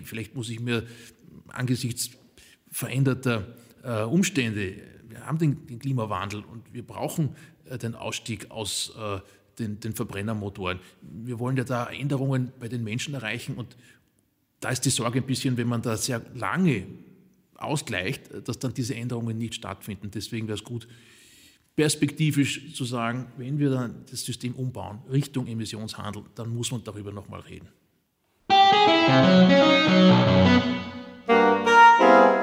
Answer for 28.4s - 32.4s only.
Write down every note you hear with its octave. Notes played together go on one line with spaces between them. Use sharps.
G4
G#4
E4
C3
F#3
C#4
D#4
F#3
B1
F#2
B3
G2 A#3 F#4
A#4
G3 B3 C4 E4 G#4 F5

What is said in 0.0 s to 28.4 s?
Vielleicht muss ich mir angesichts veränderter äh, Umstände, wir haben den, den, Klimawandel und wir brauchen äh, den Ausstieg aus äh, den, den Verbrennermotoren. Wir wollen ja da Änderungen bei den Menschen erreichen und da ist die Sorge ein bisschen, wenn man da sehr lange ausgleicht, dass dann diese Änderungen nicht stattfinden. Deswegen wäre es gut, perspektivisch zu sagen, wenn wir dann das System umbauen Richtung Emissionshandel, dann muss man darüber nochmal reden.